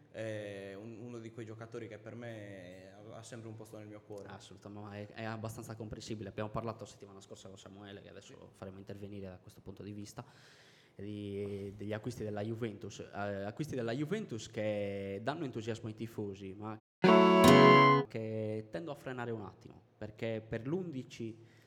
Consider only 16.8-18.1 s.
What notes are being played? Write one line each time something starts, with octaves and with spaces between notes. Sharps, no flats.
F#3 A3 E4 C#5
C#3 B3 C6